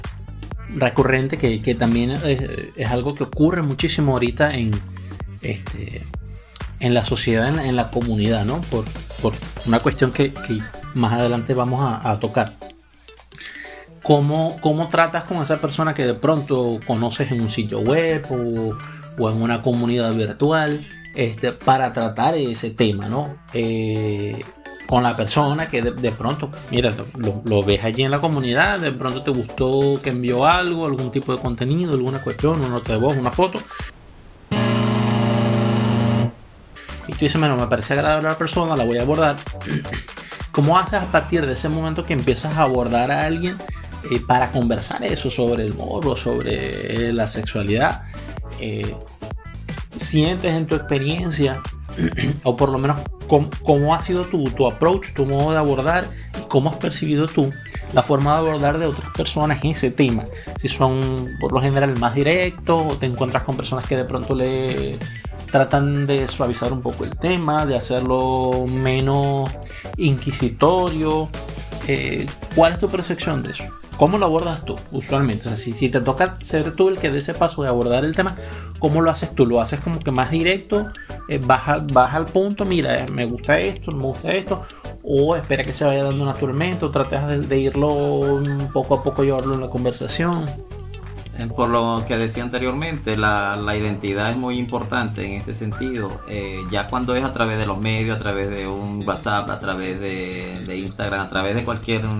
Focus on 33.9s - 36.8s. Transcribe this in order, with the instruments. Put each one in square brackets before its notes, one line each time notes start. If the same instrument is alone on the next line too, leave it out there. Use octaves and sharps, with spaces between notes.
[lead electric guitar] A#2 G#3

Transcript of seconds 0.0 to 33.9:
recurrente que, también es, algo que ocurre muchísimo ahorita en, este, en la sociedad, en, la comunidad, ¿no? Por, una cuestión que, más adelante vamos a, tocar. ¿Cómo, ¿Cómo, tratas con esa persona que de pronto conoces en un sitio web o, en una comunidad virtual este, para tratar ese tema, ¿no? Eh, con la persona que de, pronto, mira, lo, ves allí en la comunidad, de pronto te gustó que envió algo, algún tipo de contenido, alguna cuestión, una nota de voz, una foto,